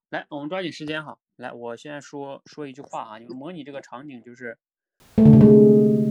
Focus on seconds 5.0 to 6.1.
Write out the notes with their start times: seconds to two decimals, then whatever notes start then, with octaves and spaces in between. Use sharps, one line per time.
5.18 A3
5.25 D3
5.33 C3
5.41 G#3